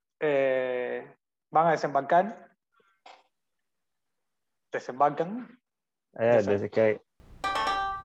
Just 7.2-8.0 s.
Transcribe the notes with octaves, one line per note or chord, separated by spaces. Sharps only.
G4
A3
G4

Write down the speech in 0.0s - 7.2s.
eh, van a desembarcar. Desembarcan. Eh, desde que